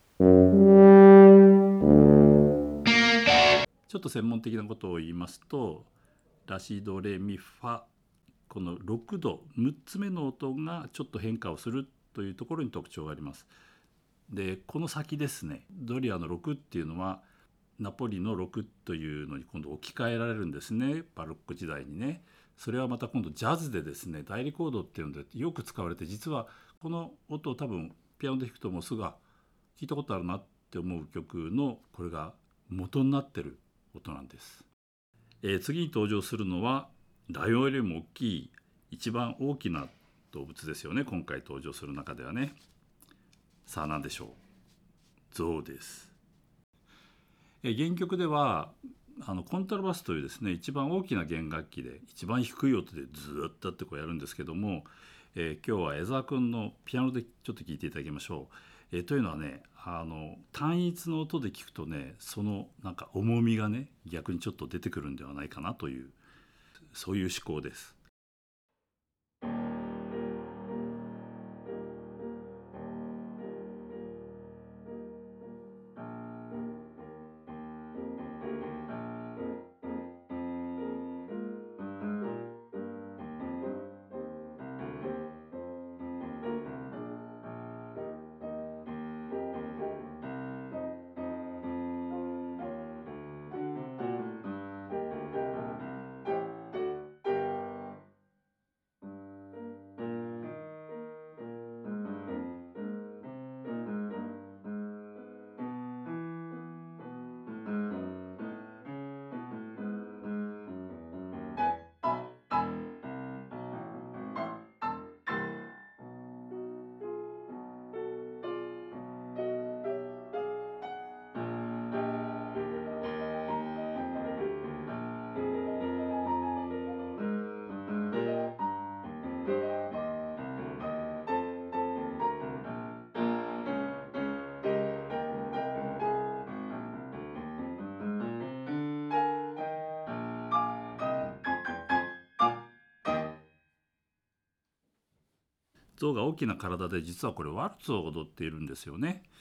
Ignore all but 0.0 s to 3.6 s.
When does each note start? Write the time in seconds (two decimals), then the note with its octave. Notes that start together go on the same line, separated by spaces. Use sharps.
0.20 F#2
0.53 G3
1.82 D2
2.87 A#3
3.27 D4 F#4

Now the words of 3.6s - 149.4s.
ちょっと専門的なことを言いますとラシドレミファ この6度6つ目の音がちょっと変化をするというところに特徴があります。でこの先ですねドリアの6っていうのは ナポリの6というのに今度置き換えられるんですねバロック時代にね。それはまた今度ジャズでですね代理コードっていうのでよく使われて実はこの音を多分ピアノで弾くともうすぐ聞いたことあるなって思う曲のこれが元になってることなんです。えー、次に登場するのはライオンよりも大きい一番大きな動物ですよね今回登場する中ではね。さあ何でしょう象です。えー、原曲ではあのコントラバスというですね一番大きな弦楽器で一番低い音でずっとってこうやるんですけども、えー、今日は江澤君のピアノでちょっと聴いていただきましょう。え、というのはねあの単一の音で聞くとねそのなんか重みがね逆にちょっと出てくるんではないかなというそういう思考です。象が大きな体で実はこれワルツを踊っているんですよね。